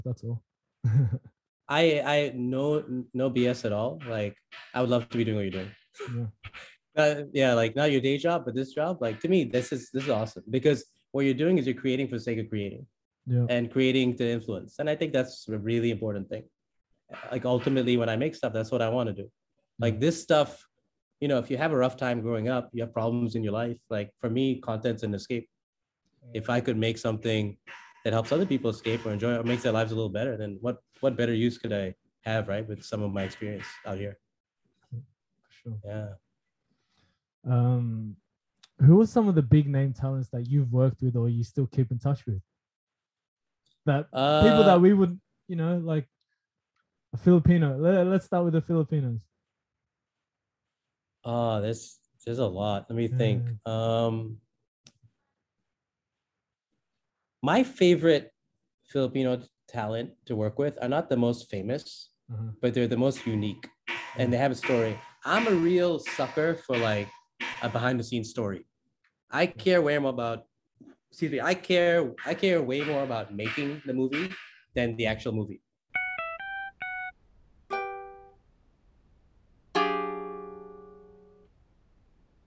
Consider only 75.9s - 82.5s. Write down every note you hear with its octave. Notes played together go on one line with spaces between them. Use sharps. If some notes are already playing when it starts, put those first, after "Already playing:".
F#5
E5
G5
F#5
G4 B4 G5
F#3 D4 G4 G#4 F5